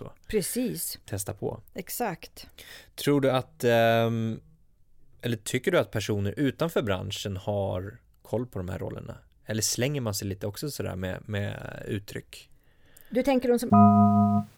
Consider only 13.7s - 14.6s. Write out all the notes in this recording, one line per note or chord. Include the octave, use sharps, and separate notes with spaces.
G#2 G#3 F5 B5 D#6